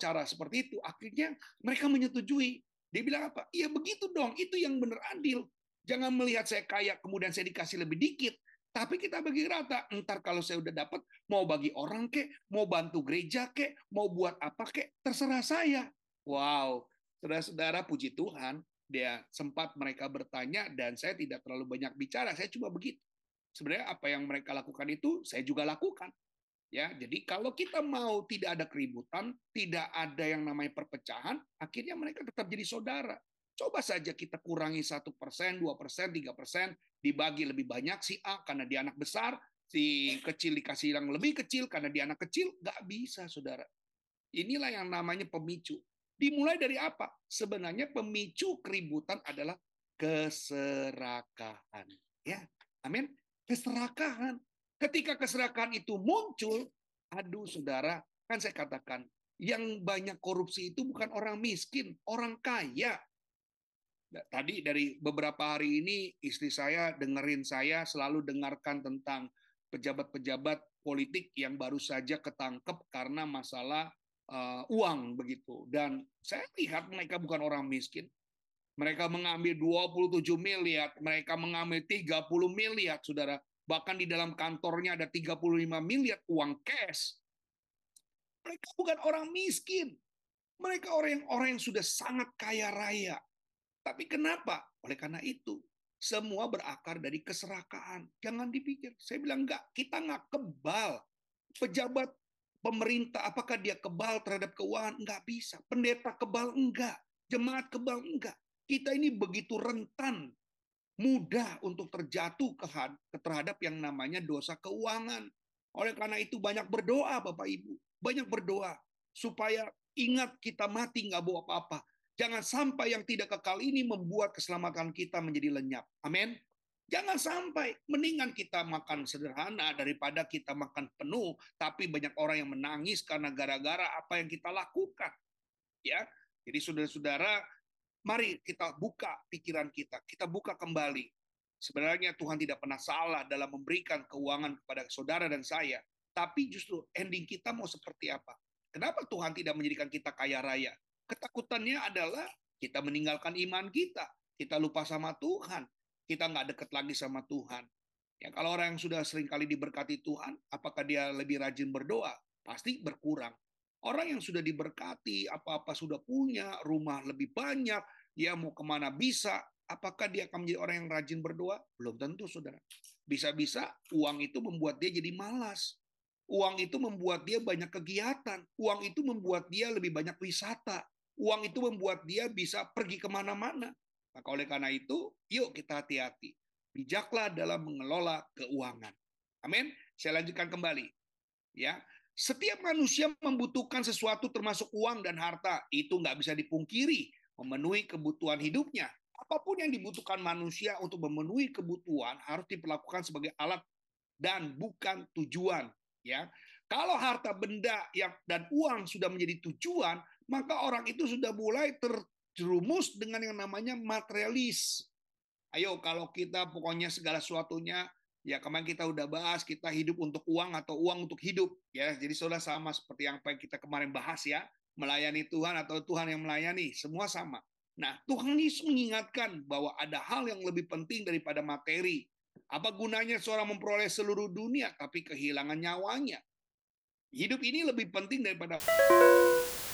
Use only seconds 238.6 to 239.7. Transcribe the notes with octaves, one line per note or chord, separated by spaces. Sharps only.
E5
C#5
F4
B4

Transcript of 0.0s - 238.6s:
cara seperti itu, akhirnya mereka menyetujui. Dia bilang apa? Iya begitu dong, itu yang benar adil. Jangan melihat saya kaya, kemudian saya dikasih lebih dikit. Tapi kita bagi rata. Ntar kalau saya udah dapat, mau bagi orang kek, mau bantu gereja kek, mau buat apa kek, terserah saya. Wow, saudara-saudara puji Tuhan, dia sempat mereka bertanya dan saya tidak terlalu banyak bicara, saya cuma begitu. Sebenarnya apa yang mereka lakukan itu saya juga lakukan. Ya, jadi kalau kita mau tidak ada keributan, tidak ada yang namanya perpecahan, akhirnya mereka tetap jadi saudara. Coba saja kita kurangi satu persen, dua persen, tiga persen, dibagi lebih banyak si A karena dia anak besar, si kecil dikasih yang lebih kecil karena dia anak kecil, nggak bisa, saudara. Inilah yang namanya pemicu. Dimulai dari apa? Sebenarnya pemicu keributan adalah keserakahan. Ya, amin. Keserakahan. Ketika keserakahan itu muncul, aduh saudara, kan saya katakan, yang banyak korupsi itu bukan orang miskin, orang kaya. Tadi dari beberapa hari ini istri saya dengerin saya selalu dengarkan tentang pejabat-pejabat politik yang baru saja ketangkep karena masalah uh, uang begitu. Dan saya lihat mereka bukan orang miskin. Mereka mengambil 27 miliar, mereka mengambil 30 miliar, saudara. Bahkan di dalam kantornya ada 35 miliar uang cash. Mereka bukan orang miskin. Mereka orang yang sudah sangat kaya raya. Tapi kenapa? Oleh karena itu, semua berakar dari keserakaan. Jangan dipikir. Saya bilang enggak, kita nggak kebal. Pejabat pemerintah apakah dia kebal terhadap keuangan? Enggak bisa. Pendeta kebal enggak. Jemaat kebal enggak. Kita ini begitu rentan, mudah untuk terjatuh ke, terhadap yang namanya dosa keuangan. Oleh karena itu banyak berdoa Bapak Ibu. Banyak berdoa supaya ingat kita mati nggak bawa apa-apa. Jangan sampai yang tidak kekal ini membuat keselamatan kita menjadi lenyap. Amin. Jangan sampai mendingan kita makan sederhana daripada kita makan penuh tapi banyak orang yang menangis karena gara-gara apa yang kita lakukan. Ya. Jadi saudara-saudara, mari kita buka pikiran kita, kita buka kembali. Sebenarnya Tuhan tidak pernah salah dalam memberikan keuangan kepada saudara dan saya, tapi justru ending kita mau seperti apa? Kenapa Tuhan tidak menjadikan kita kaya raya? Ketakutannya adalah kita meninggalkan iman kita, kita lupa sama Tuhan, kita nggak deket lagi sama Tuhan. Ya, kalau orang yang sudah sering kali diberkati Tuhan, apakah dia lebih rajin berdoa? Pasti berkurang. Orang yang sudah diberkati, apa-apa sudah punya, rumah lebih banyak, dia mau ke mana bisa, apakah dia akan menjadi orang yang rajin berdoa? Belum tentu, saudara. Bisa-bisa uang itu membuat dia jadi malas. Uang itu membuat dia banyak kegiatan. Uang itu membuat dia lebih banyak wisata. Uang itu membuat dia bisa pergi ke mana-mana. Maka oleh karena itu, yuk kita hati-hati. Bijaklah dalam mengelola keuangan. Amin. Saya lanjutkan kembali. Ya, setiap manusia membutuhkan sesuatu termasuk uang dan harta. Itu nggak bisa dipungkiri. Memenuhi kebutuhan hidupnya. Apa pun yang dibutuhkan manusia untuk memenuhi kebutuhan harus diperlakukan sebagai alat dan bukan tujuan. Ya, kalau harta benda yang dan uang sudah menjadi tujuan, maka orang itu sudah mulai ter, jerumus dengan yang namanya materialis. Ayo kalau kita pokoknya segala sesuatunya Ya, kemarin kita udah bahas kita hidup untuk uang atau uang untuk hidup ya. Jadi saudara sama seperti yang kita kemarin bahas ya, melayani Tuhan atau Tuhan yang melayani, semua sama. Nah, Tuhan Yesus mengingatkan bahwa ada hal yang lebih penting daripada materi. Apa gunanya seorang memperoleh seluruh dunia tapi kehilangan nyawanya? Hidup ini lebih penting daripada